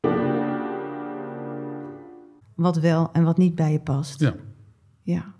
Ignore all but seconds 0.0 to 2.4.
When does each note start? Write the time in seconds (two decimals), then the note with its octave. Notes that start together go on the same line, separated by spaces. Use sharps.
0.04 C#3 F3 A#3 D4 F#4 G4